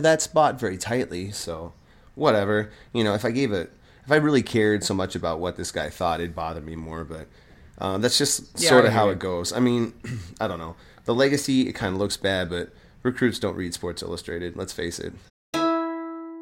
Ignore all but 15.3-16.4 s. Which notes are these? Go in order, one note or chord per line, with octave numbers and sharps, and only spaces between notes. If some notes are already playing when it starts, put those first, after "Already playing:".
E4 E5 G#5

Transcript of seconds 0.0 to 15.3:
that spot very tightly. So, whatever. You know, if I gave it, if I really cared so much about what this guy thought, it'd bother me more. But uh, that's just yeah, sort of how it goes. I mean, I don't know. The legacy, it kind of looks bad, but recruits don't read Sports Illustrated. Let's face it.